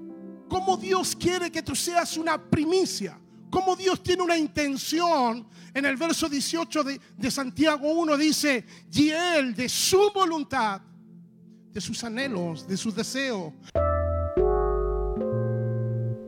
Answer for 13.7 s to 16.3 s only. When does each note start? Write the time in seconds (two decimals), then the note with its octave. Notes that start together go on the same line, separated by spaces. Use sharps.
13.75 E2 D5 E5
14.37 G#1 F#4 G#4
15.16 A3 C5
15.32 A#2